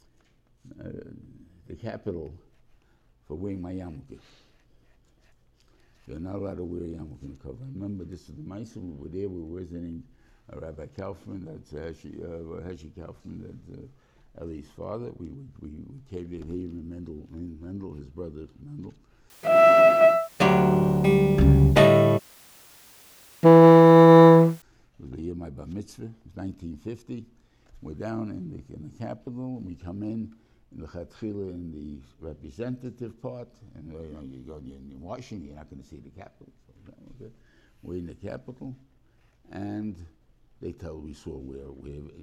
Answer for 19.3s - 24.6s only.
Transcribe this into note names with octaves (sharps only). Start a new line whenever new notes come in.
E5
D2 F#3 D4 G4
G3
C#2 C#4
A2 D3 G3 D#4 E4 D#5 A5
E3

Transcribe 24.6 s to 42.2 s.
It was the year my bar mitzvah, it was 1950. We're down in the, in the capital, and we come in the Chatchila in the representative part, and you know, you go in Washington, you're not going to see the capital. So. We're in the capital, and they tell we saw where where